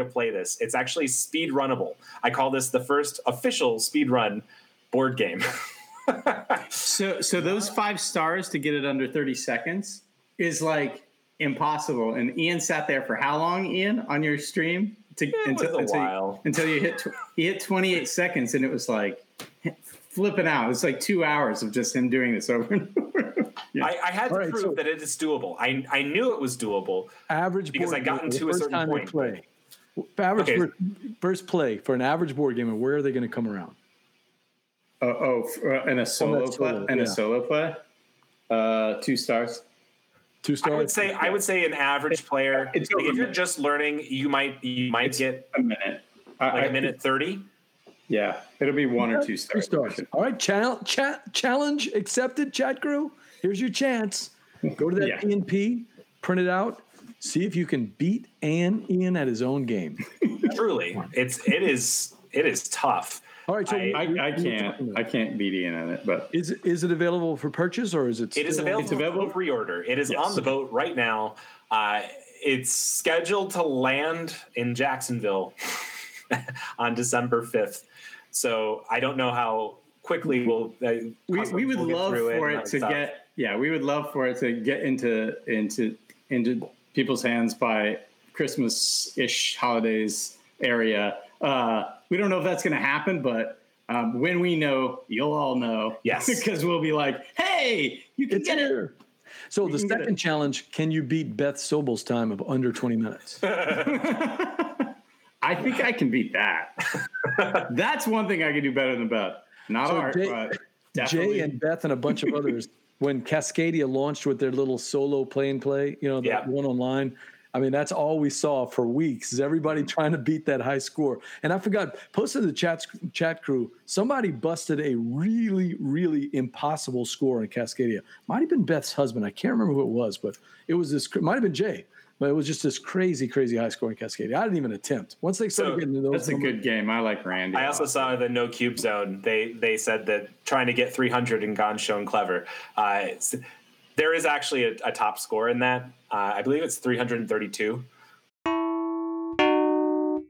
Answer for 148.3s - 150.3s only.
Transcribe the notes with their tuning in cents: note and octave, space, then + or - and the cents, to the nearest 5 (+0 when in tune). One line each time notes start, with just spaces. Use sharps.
E4 +0 A5 +0 C#6 +0
D#4 -35 F#4 +0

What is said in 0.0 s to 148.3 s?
to play this. It's actually speed runnable. I call this the first official speed run board game. So, so those five stars to get it under thirty seconds is like impossible. And Ian sat there for how long, Ian, on your stream? To, It was a until, while. You, until you hit tw- he hit twenty eight seconds, and it was like flipping out. It was like two hours of just him doing this over and over. Yeah. I, I had to All right, prove so- that it is doable. I, I knew it was doable. average because board I got game, into a certain time point. they play. Average Okay. fir- first play for an average board game, and where are they going to come around? Oh, oh, f- uh, and a solo that's play, solo, and yeah. a solo play. Uh, two stars. Two stars. I would say I would say an average player. It's like, if you're just learning, you might you might It's get a minute. Like I- a minute thirty. Yeah, it'll be one or two stars. Two stars. stars. All right, channel, chat, challenge accepted. Chat crew, here's your chance. Go to that Yeah. PNP, print it out, see if you can beat Ann Ian at his own game. Truly, it's it is it is tough. All right, so I- I, we- I we can't. I can't beat Ian on it, but Is it, is it available for purchase or is it? It is available, It's available? for pre-order. It is Yes. on the boat right now. Uh, it's scheduled to land in Jacksonville on December fifth. So I don't know how quickly we'll. Uh, we, we would we'll love through for and it to stuff. get. Yeah, we would love for it to get into into into people's hands by Christmas ish holidays area. Uh, we don't know if that's going to happen, but. Um, when we know, you'll all know. Yes. because we'll be like, "Hey, you can It's get it." here. So the second challenge: Can you beat Beth Sobel's time of under twenty minutes? I think I can beat that. That's one thing I can do better than Beth. Not So art, Jay- but definitely. Jay and Beth and a bunch of others, when Cascadia launched with their little solo play and play, you know, the Yeah. one online. I mean, that's all we saw for weeks is everybody trying to beat that high score. And I forgot, posted in the chat chat crew, somebody busted a really, really impossible score in Cascadia. Might have been Beth's husband. I can't remember who it was, but it was this. Might have been Jay, but it was just this crazy, crazy high score in Cascadia. I didn't even attempt. Once they started So, getting to those, That's a good game. I like Randy. I also saw the no cube zone. They they said that trying to get 300 in Ganz Schön Clever. Uh, it's- there is actually a, a top score in that. Uh, I believe it's 332.